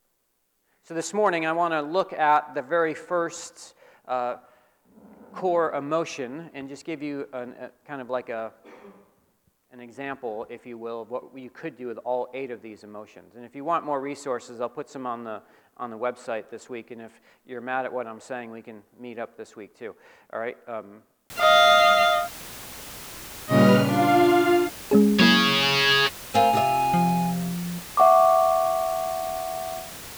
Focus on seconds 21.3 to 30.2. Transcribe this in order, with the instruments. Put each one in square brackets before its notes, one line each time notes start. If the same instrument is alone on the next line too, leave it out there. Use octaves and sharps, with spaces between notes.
[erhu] D#5 [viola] F5
[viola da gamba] A#2 C#3 D#5 [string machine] G3 B4 F6
[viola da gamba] D4 [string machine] F4 F5
[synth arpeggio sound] G#3 C#4 G#4
[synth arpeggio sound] F#3 A#3 E4 [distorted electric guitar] G#4 C#5
[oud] C4 F4 A#4 [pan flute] G#5
[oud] C3 F4 E5
[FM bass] F3
[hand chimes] E5 F#5 C#6 D6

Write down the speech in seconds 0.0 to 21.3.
So this morning, I want to look at the very first. Uh, core emotion and just give you an, a, kind of like a, an example, if you will, of what you could do with all eight of these emotions. And if you want more resources, I'll put some on the, on the website this week. And if you're mad at what I'm saying, we can meet up this week too. All right? Um,